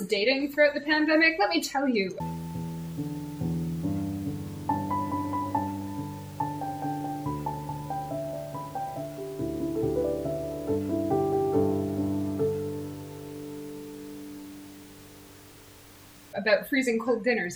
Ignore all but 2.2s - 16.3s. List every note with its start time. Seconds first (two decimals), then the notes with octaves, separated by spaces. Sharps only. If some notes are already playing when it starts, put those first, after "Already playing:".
Already playing: E2 A5
2.54 E2
2.97 D3
3.41 E2
3.83 G2
4.26 D3
4.69 G2 A5
4.90 B5
5.11 G2 B5
5.33 B5
5.55 G2 A5
5.97 D3
6.40 D3 A5
6.61 G5
6.82 D3 G5
7.04 G5
7.25 D2 B5
7.46 A5
7.68 D2 A5
7.90 G5
8.11 D3 E5
8.33 D5
8.53 D3 B5
8.75 G5
8.96 D3 E5
9.18 G4
9.39 D2 E4
9.60 E4
9.75 A4
9.82 D2 G4
9.96 B4
10.04 D5
10.25 D3 E5
10.67 G2 A4
10.89 E4
11.10 D3 G4
11.32 G4
11.53 G2 A4
11.97 G2
12.39 D3 A4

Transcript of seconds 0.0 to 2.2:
dating throughout the pandemic. Let me tell you